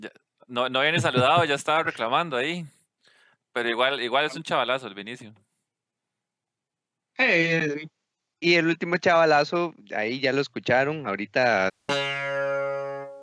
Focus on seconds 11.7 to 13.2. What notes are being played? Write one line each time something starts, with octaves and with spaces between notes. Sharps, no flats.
C#3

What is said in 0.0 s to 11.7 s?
no, no viene saludado, ya estaba reclamando ahí. Pero igual, igual es un chavalazo el Vinicio. y el último chavalazo, ahí ya lo escucharon, ahorita